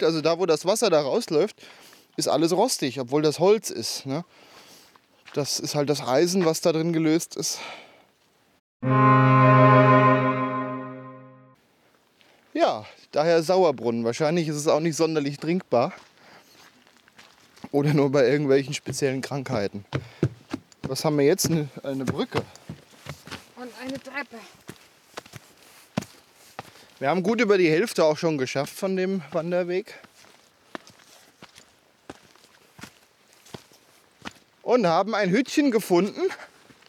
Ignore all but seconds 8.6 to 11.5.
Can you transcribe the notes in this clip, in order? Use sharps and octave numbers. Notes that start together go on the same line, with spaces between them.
C3 G#3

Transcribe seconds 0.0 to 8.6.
Also da, wo das Wasser da rausläuft, ist alles rostig, obwohl das Holz ist. Ne? Das ist halt das Eisen, was da drin gelöst ist.